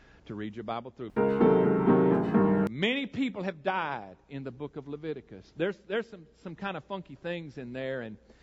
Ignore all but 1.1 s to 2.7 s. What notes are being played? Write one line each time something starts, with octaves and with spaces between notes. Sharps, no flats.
C#2 A#4
C3 D#3 F#3 A4
C#2
C3 D#3 F#3
A1
G2 D#3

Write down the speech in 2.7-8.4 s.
Many people have died in the book of Leviticus. There's there's some some kind of funky things in there, and